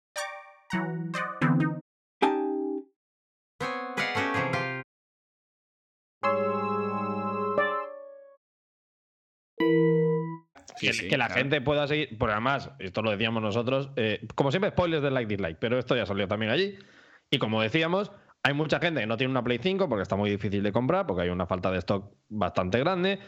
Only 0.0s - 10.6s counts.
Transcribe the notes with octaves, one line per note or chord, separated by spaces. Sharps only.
D5 G5 A#5 C#6 D6
E3 F#3 F#5 A#5
C5 D5 D#5 F#5
D3 E3 B3 C4
D#4
C#4 D#4 G4 G#5 A5
B3 C4 C#5 G#5
G#4 B4 D5 D#5 F5 F#5
A3 B3 C#4 F#4 G4
C3 E3 F3 G#4
F4 G4 F5
G#2 G3 G#4 C#5 C6 E6
D5
E3 A#4 B5